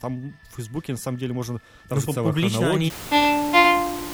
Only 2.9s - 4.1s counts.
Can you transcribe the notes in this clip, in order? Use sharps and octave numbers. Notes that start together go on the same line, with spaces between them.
D4
F4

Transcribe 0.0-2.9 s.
Там в Фейсбуке, на самом деле, можно... Там ну, публично хронология.